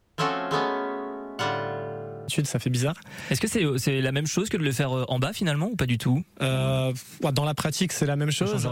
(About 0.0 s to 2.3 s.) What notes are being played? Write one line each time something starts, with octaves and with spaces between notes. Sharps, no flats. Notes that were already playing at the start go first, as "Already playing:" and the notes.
F3 A3 C4 C#4 F#4 A4
G#3 A3 B3 C#4
A2 D3 G3 F4 F#5